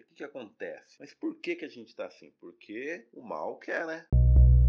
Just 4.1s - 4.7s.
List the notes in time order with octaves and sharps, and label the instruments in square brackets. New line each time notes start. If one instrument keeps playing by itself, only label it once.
[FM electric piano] B1
B1